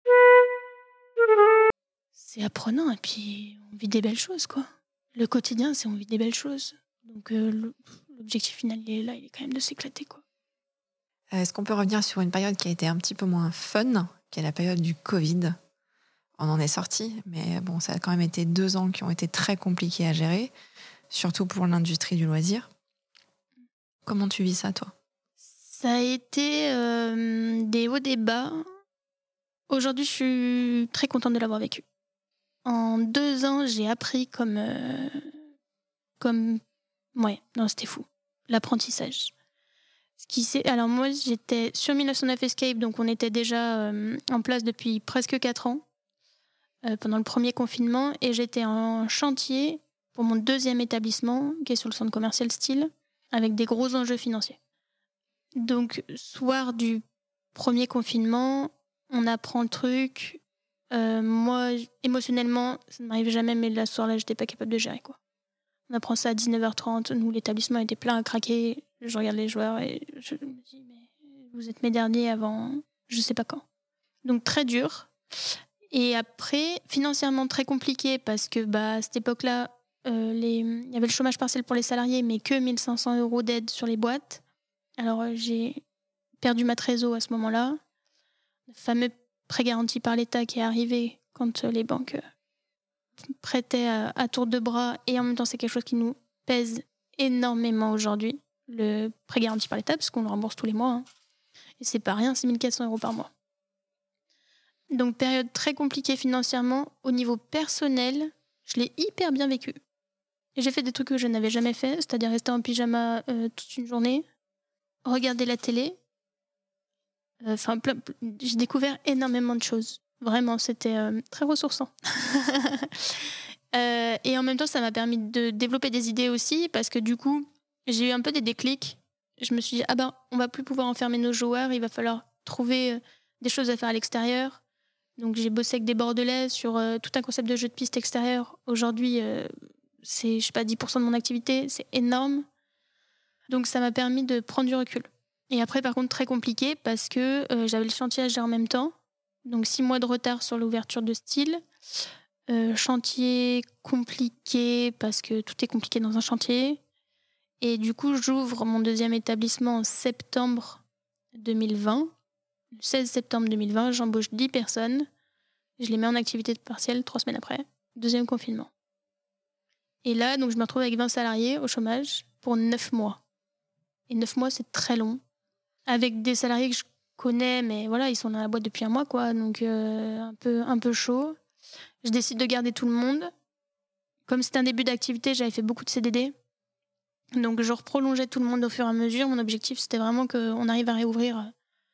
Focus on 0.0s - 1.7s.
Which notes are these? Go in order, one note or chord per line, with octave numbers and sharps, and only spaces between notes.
B4
A#4
A4
G#4
A4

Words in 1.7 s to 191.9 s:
c'est apprenant et puis on vit des belles choses, quoi. Le quotidien, c'est on vit des belles choses. Donc euh, l'objectif final, il est là, il est quand même de s'éclater, quoi. Est-ce qu'on peut revenir sur une période qui a été un petit peu moins fun, qui est la période du Covid? On en est sorti, mais bon, ça a quand même été deux ans qui ont été très compliqués à gérer, surtout pour l'industrie du loisir. Comment tu vis ça, toi? Ça a été euh, des hauts, des bas. Aujourd'hui, je suis très contente de l'avoir vécu. En deux ans, j'ai appris comme. euh, comme. Ouais, non, c'était fou. L'apprentissage. Ce qui Alors, moi, j'étais sur 1909 Escape, donc on était déjà euh, en place depuis presque quatre ans, pendant le premier confinement, et j'étais en chantier pour mon deuxième établissement, qui est sur le centre commercial Style, avec des gros enjeux financiers. Donc, soir du premier confinement, on apprend le truc. Euh, moi, émotionnellement, ça ne m'arrive jamais, mais la soir-là, j'étais pas capable de gérer, quoi. On apprend ça à 19h30. Nous, l'établissement était plein à craquer. Je regarde les joueurs et je me dis, mais vous êtes mes derniers avant je sais pas quand. Donc, très dur. Et après, financièrement, très compliqué parce que, bah, à cette époque-là, euh, il y avait le chômage partiel pour les salariés, mais que 1500 euros d'aide sur les boîtes. Alors, euh, j'ai perdu ma trésor à ce moment-là. Le fameux prêt garanti par l'État qui est arrivé quand euh, les banques prêtaient à, à tour de bras. Et en même temps, c'est quelque chose qui nous pèse énormément aujourd'hui, le prêt garanti par l'État, parce qu'on le rembourse tous les mois. hein. Et c'est pas rien, c'est 1400 euros par mois. Donc, période très compliquée financièrement. Au niveau personnel, je l'ai hyper bien vécu. J'ai fait des trucs que je n'avais jamais fait, c'est-à-dire rester en pyjama euh, toute une journée, regarder la télé. Euh, Enfin, j'ai découvert énormément de choses. Vraiment, c'était euh, très ressourçant. Et en même temps, ça m'a permis de développer des idées aussi, parce que du coup, j'ai eu un peu des déclics. Je me suis dit, ah ben, on va plus pouvoir enfermer nos joueurs, il va falloir trouver des choses à faire à l'extérieur. Donc, j'ai bossé avec des Bordelais sur tout un concept de jeu de piste extérieur. Aujourd'hui, c'est, je sais pas, 10% de mon activité, c'est énorme. Donc, ça m'a permis de prendre du recul. Et après, par contre, très compliqué parce que euh, j'avais le chantier à gérer en même temps. Donc, six mois de retard sur l'ouverture de style. Euh, chantier compliqué parce que tout est compliqué dans un chantier. Et du coup, j'ouvre mon deuxième établissement en septembre 2020. Le 16 septembre 2020, j'embauche 10 personnes. Je les mets en activité partielle trois semaines après. Deuxième confinement. Et là, donc, je me retrouve avec 20 salariés au chômage pour 9 mois. Et 9 mois, c'est très long. Avec des salariés que je connais, mais voilà, ils sont dans la boîte depuis un mois, quoi. Donc, euh, un, peu, un peu chaud. Je décide de garder tout le monde. Comme c'était un début d'activité, j'avais fait beaucoup de CDD. Donc, je prolongeais tout le monde au fur et à mesure. Mon objectif, c'était vraiment qu'on arrive à réouvrir